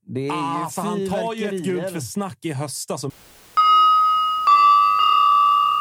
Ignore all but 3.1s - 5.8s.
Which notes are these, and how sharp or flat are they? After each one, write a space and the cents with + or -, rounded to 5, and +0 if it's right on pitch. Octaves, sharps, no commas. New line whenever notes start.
D#6 +25
D6 -20
D#6 -25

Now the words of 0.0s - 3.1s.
Det är Ah, ju för han tar ju ett gult för snack i höstas och